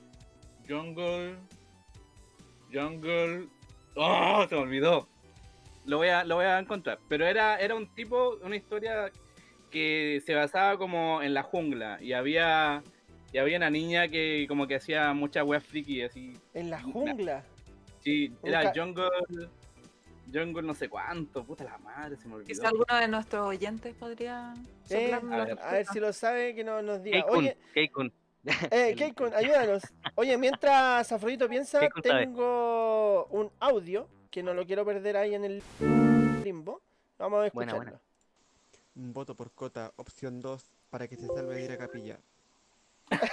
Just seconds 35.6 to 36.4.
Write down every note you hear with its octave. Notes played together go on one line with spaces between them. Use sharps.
D2 A#3 A4